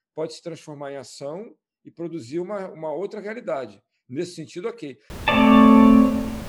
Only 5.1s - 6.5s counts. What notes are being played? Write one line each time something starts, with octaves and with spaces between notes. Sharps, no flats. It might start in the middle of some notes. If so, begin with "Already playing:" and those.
A3 C4 C#5 D5 A5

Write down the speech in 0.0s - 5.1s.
pode se transformar em ação e produzir uma, uma outra realidade. Nesse sentido, ok.